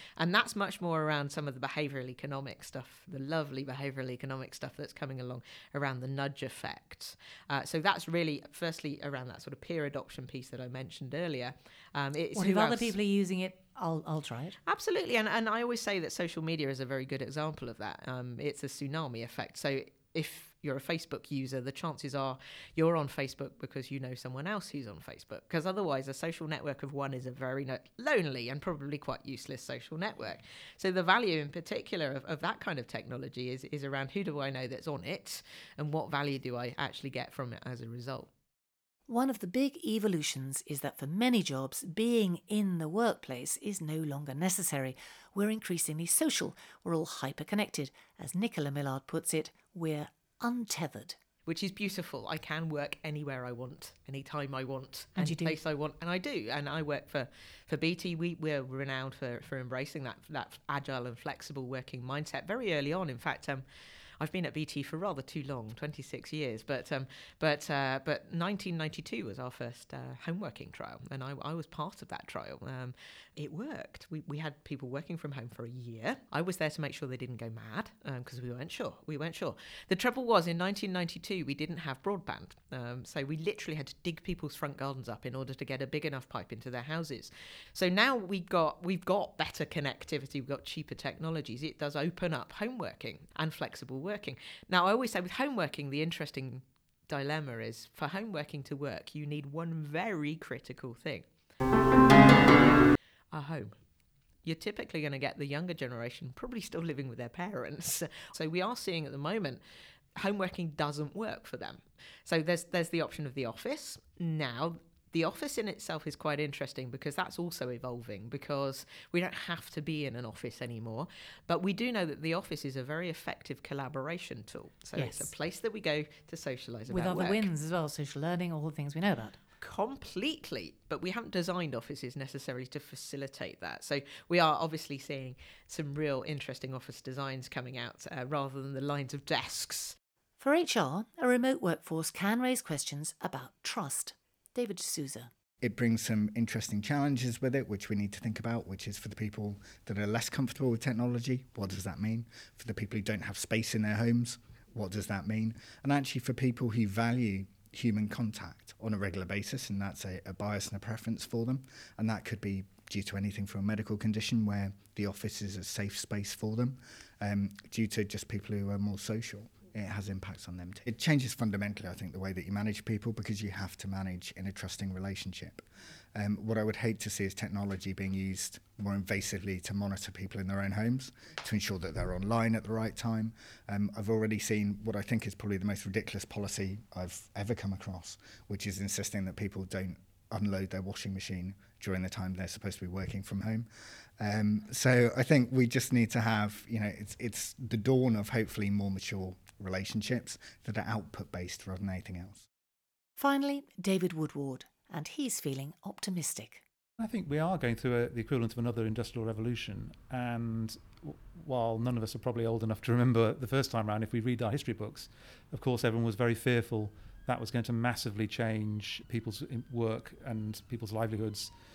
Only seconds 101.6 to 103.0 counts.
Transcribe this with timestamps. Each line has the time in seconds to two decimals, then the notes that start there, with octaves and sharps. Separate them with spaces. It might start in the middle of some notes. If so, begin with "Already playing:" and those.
Already playing: C3
101.73 A3
101.92 C4
102.10 C#3 G#3
102.29 D3 B3
102.48 B2 D3
102.66 B2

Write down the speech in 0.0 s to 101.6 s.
and that's much more around some of the behavioral economic stuff, the lovely behavioral economic stuff that's coming along around the nudge effect. Uh, so that's really, firstly, around that sort of peer adoption piece that I mentioned earlier. Um, it's well, if other people are using it, I'll, I'll try it. Absolutely. And, and I always say that social media is a very good example of that. Um, it's a tsunami effect. So if you're a Facebook user, the chances are you're on Facebook because you know someone else who's on Facebook. Because otherwise, a social network of one is a very no- lonely and probably quite useless social network. So, the value in particular of, of that kind of technology is, is around who do I know that's on it and what value do I actually get from it as a result. One of the big evolutions is that for many jobs, being in the workplace is no longer necessary. We're increasingly social, we're all hyper connected. As Nicola Millard puts it, we're untethered. Which is beautiful. I can work anywhere I want, anytime I want, and any place I want, and I do. And I work for, for BT. We, we're renowned for, for embracing that that agile and flexible working mindset very early on. In fact, um, I've been at BT for rather too long, 26 years. But um, but uh, but 1992 was our first uh, homeworking trial, and I, I, was part of that trial. Um, it worked. We, we had people working from home for a year. I was there to make sure they didn't go mad because um, we weren't sure. We weren't sure. The trouble was in 1992 we didn't have broadband, um, so we literally had to dig people's front gardens up in order to get a big enough pipe into their houses. So now we've got we've got better connectivity. We've got cheaper technologies. It does open up homeworking and flexible work working. Now, I always say with homeworking, the interesting dilemma is for homeworking to work, you need one very critical thing